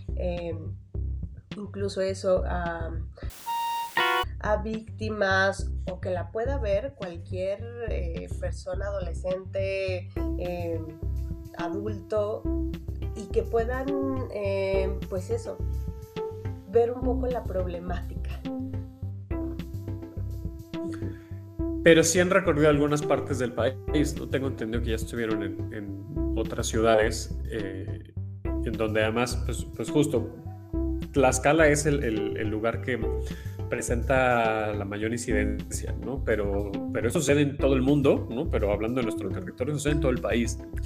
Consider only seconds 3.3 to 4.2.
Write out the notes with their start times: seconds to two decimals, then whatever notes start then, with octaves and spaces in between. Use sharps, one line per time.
3.47 A#5
3.97 F4 F#4 B4 A#5